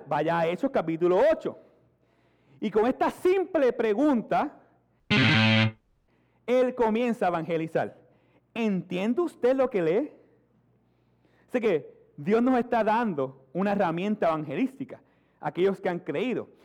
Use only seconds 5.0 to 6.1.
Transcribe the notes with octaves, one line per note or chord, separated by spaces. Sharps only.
G#3
C3
A2
D#3
A2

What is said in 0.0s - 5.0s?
Vaya a Hechos capítulo 8. Y con esta simple pregunta,